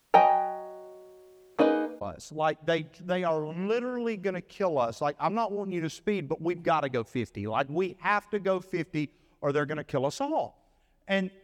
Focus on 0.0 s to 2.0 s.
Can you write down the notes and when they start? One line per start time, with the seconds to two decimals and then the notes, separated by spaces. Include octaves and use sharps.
0.14 F#3 D#5 G5 G#5 A#5
1.59 A#3 D#4 G#4 B4 D#5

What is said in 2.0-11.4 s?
us. Like, they, they are literally going to kill us. Like, I'm not wanting you to speed, but we've got to go 50. Like, we have to go 50 or they're going to kill us all. And,